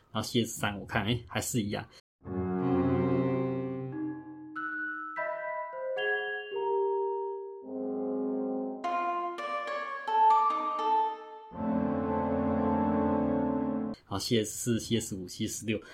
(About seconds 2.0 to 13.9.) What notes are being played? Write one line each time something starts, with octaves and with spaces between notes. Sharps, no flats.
F#2
C3
D#4
E6 F#6
D#5 E5 B5 G6 B6
C5
G#4 F#5 G#6 F7 G7
G4 A#4 A#5
F#2 G#3 C4
F4
D5
C#5
A4
D6
D#4
A4
F2 D3 A3 A#3 C4 C#4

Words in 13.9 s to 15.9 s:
然后 CS 四、CS 五、CS 六，